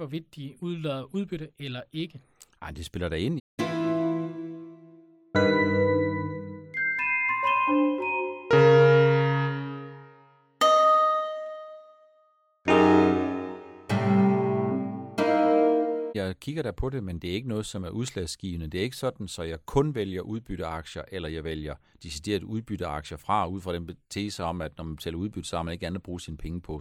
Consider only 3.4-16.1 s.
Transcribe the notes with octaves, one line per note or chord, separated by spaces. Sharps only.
E3 E4 F4 B4
G2 D#3 B4 B6
G6 C7
B5 A6 C7 D#7 E7
C6 A6
C#5 B5 C6 D#7 E7 G7
D4 C5
F#4 A#5 D#7
C#3 A#4
D#5
F#2 D#4 G4 G#4
A2 C3 G3
A#3 D#4 E4